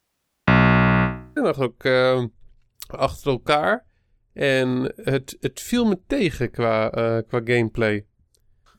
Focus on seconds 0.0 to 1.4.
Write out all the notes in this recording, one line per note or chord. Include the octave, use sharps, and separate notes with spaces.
B1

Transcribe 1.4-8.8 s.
En nog ook achter elkaar. En het, het viel me tegen qua, qua gameplay.